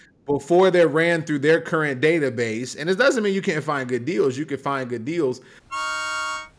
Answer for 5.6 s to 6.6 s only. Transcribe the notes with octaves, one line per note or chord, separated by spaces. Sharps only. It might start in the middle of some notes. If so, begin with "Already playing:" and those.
D#4 C#6 F6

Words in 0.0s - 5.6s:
before they're ran through their current database. And it doesn't mean you can't find good deals. You can find good deals.